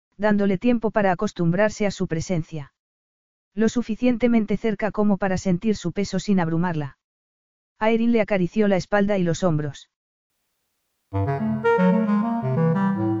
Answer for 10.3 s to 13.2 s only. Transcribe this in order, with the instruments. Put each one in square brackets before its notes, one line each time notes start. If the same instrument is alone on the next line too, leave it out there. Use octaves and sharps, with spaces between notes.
[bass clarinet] G2
C#3
A3
A#4
F#3
A3
G#3
A#3
C3
E3
G3
A2